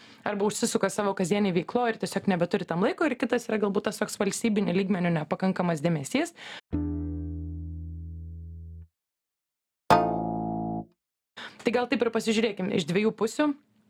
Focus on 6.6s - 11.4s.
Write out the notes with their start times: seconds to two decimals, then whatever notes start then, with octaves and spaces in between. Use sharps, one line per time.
6.73 E2 D4
9.90 A1 F3 A3 D#4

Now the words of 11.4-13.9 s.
Tai gal taip ir pasižiūrėkime iš dviejų pusių